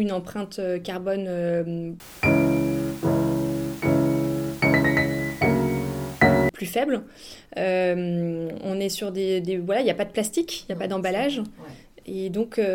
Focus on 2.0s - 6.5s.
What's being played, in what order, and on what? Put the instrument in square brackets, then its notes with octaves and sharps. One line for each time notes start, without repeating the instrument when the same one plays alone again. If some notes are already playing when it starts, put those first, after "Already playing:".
[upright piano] C#2 C#3 E3 D7
C#2 C#3 E3
C#2 C#3 E3 C#7
C#2 C#3 E3 C#7
B6
A#6
B6
D2 C#3 F#3 A#3 C#7
D2 C#3 F#3 A#3 B6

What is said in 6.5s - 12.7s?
plus faible. on est sur des... des voilà, il n'y a pas de plastique, il n'y a pas d'emballage. Et donc,